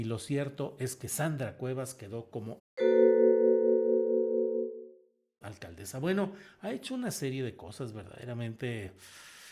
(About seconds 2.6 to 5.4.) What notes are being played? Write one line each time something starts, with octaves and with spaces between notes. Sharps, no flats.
A#3 F#4 A4 B4 C5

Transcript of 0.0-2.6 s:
lo cierto es que Sandra Cuevas quedó como